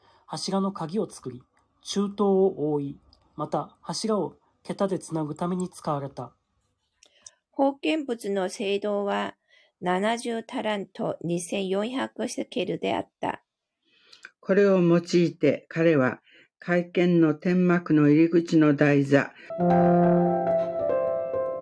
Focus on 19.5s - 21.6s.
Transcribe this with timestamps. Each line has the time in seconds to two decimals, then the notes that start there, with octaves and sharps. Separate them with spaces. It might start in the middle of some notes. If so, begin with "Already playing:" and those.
Already playing: E5
19.59 F3 F5
19.70 G5
19.81 F5
20.03 E5
20.47 E5
20.79 D5
20.89 C5
21.33 C5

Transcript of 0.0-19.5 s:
柱の鍵を作り、中東を覆い、また柱を桁でつなぐために使われた。封建物の聖堂は 70タラント2400セケルであった。これを用いて彼は会見の天幕の入り口の台座、